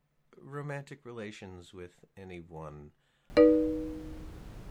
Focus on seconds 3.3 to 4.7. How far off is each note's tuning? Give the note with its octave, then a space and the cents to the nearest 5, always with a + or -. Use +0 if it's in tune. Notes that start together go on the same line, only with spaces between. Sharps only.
D#4 +0 B4 -30 D5 +0